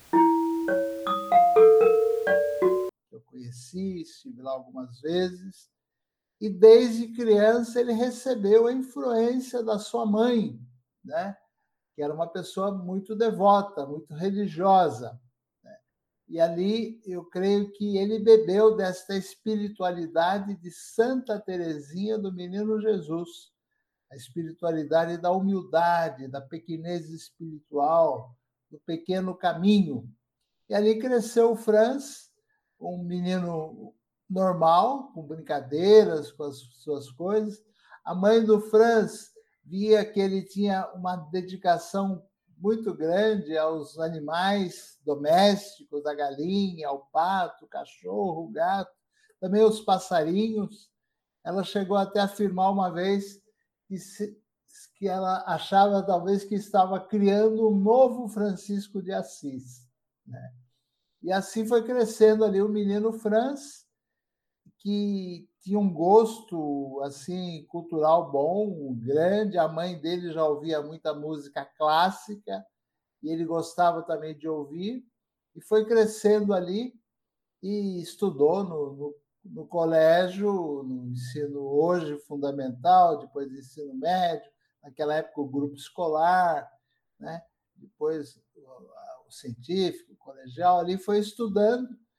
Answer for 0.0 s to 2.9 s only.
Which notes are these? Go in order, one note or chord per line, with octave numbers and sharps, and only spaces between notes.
E4
C#5
D#6
F5
A4
A#4
D5
F#4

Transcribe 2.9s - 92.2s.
que eu conheci, estive lá algumas vezes. E desde criança ele recebeu a influência da sua mãe, né? que era uma pessoa muito devota, muito religiosa. E ali eu creio que ele bebeu desta espiritualidade de Santa Teresinha do Menino Jesus, a espiritualidade da humildade, da pequenez espiritual, do pequeno caminho. E ali cresceu o Franz, um menino normal, com brincadeiras, com as suas coisas. A mãe do Franz via que ele tinha uma dedicação muito grande aos animais domésticos, a galinha, ao pato, o cachorro, o gato, também os passarinhos. Ela chegou até a afirmar uma vez que, se, que ela achava talvez que estava criando um novo Francisco de Assis. Né? E assim foi crescendo ali o menino Franz, que tinha um gosto assim cultural bom, grande. A mãe dele já ouvia muita música clássica e ele gostava também de ouvir e foi crescendo ali e estudou no, no, no colégio, no ensino hoje fundamental, depois ensino médio, naquela época o grupo escolar, né? depois científico, colegial, ali foi estudando